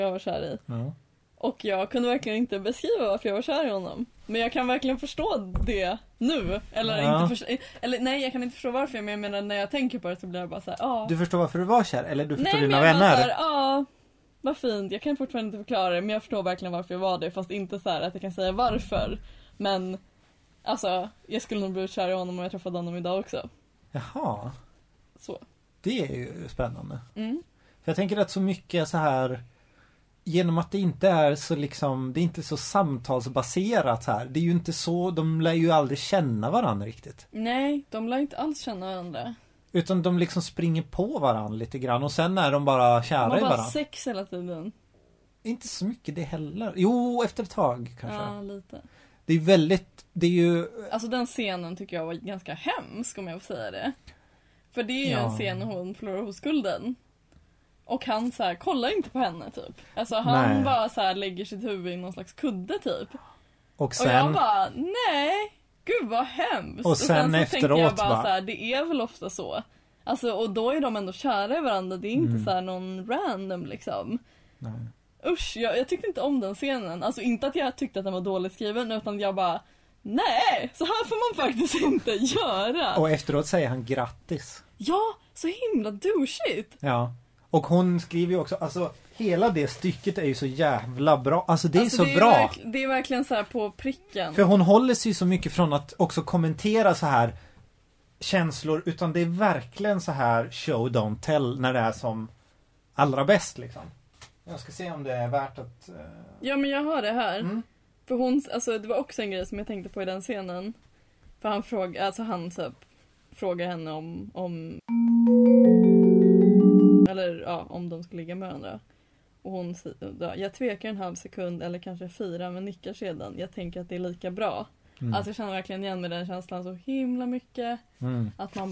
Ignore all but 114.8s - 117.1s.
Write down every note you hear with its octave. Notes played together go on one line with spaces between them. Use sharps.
A#3
A#3
A#3 B4
A#3 C5
F#3 A4
A#3 G4
A#3 F#4
F#3 G4
G3 G#4
D4
D4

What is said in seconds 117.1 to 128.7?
eller ja, om de ska ligga med varandra. Och hon säger, ja, jag tvekar en halv sekund eller kanske fyra men nickar sedan. Jag tänker att det är lika bra. Mm. Alltså jag känner verkligen igen med den känslan så himla mycket. Mm. Att man